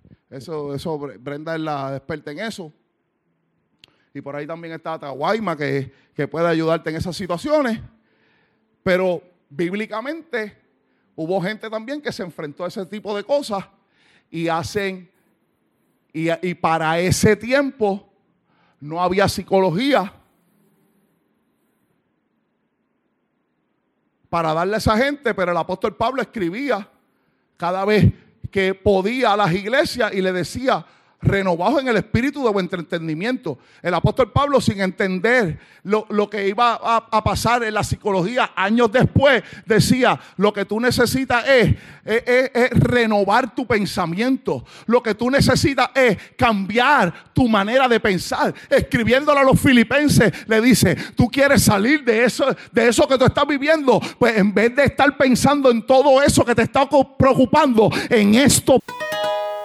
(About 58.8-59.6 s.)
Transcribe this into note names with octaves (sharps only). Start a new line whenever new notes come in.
B4
D#5
G#4
B4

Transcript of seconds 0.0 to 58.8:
eso, eso, Brenda es la experta en eso. Y por ahí también está Tahuayma que, que puede ayudarte en esas situaciones. Pero bíblicamente hubo gente también que se enfrentó a ese tipo de cosas y hacen, y, y para ese tiempo no había psicología para darle a esa gente, pero el apóstol Pablo escribía cada vez que podía a las iglesias y le decía, renovados en el espíritu de vuestro entendimiento. El apóstol Pablo, sin entender lo, que iba a, pasar en la psicología años después, decía, lo que tú necesitas es, renovar tu pensamiento. Lo que tú necesitas es cambiar tu manera de pensar. Escribiéndole a los filipenses, le dice, tú quieres salir de eso, de eso que tú estás viviendo. Pues en vez de estar pensando en todo eso que te está preocupando, en esto